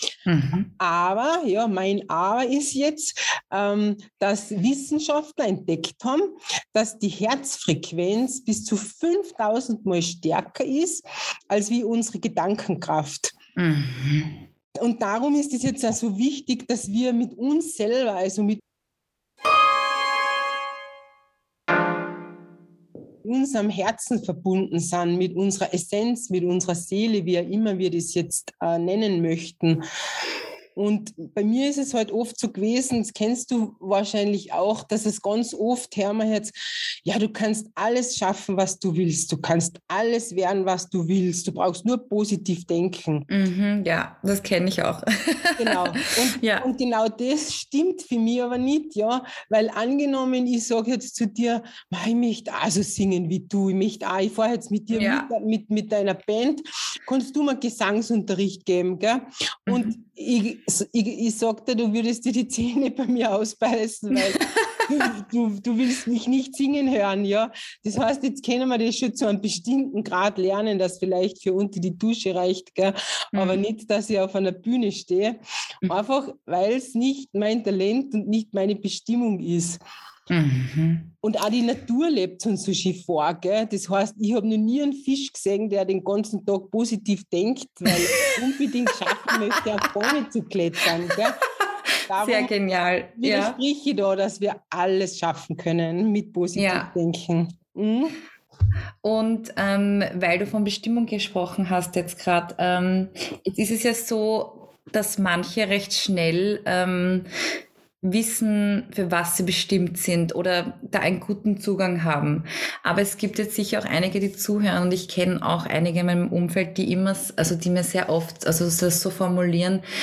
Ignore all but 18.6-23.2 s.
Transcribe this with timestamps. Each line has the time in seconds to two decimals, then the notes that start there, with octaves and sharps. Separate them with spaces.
19.45 C#5 D#5 G#5 C6 D6 D#6
21.68 E3 F3 G#3 D4 F4